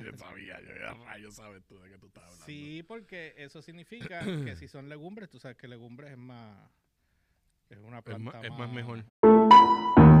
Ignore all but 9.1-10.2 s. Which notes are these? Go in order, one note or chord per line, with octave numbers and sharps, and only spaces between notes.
A3
B5
D#2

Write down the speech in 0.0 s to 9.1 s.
Yo sabía, yo ya rayo sabes tú de qué tú estás hablando. Sí, porque eso significa que si son legumbres, tú sabes que legumbres es más. Es una planta es más mejor.